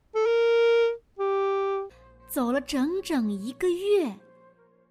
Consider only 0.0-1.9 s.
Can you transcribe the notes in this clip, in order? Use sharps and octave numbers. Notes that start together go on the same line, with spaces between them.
A4
A#4
G4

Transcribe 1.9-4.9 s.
走了整整一个月。